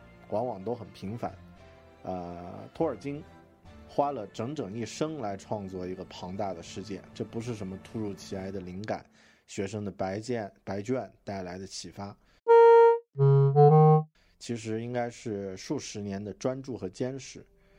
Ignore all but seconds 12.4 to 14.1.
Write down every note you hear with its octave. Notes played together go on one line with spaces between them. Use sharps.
A#4
C#3
D3
D#3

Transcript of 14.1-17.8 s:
其实应该是数十年的专注和坚持，